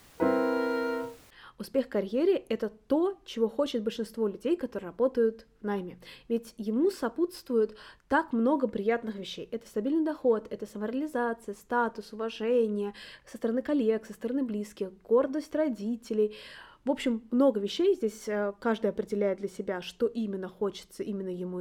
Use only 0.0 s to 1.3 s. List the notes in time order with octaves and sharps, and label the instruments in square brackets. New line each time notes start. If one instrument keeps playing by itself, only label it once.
[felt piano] C4 E4 B4 [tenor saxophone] A#4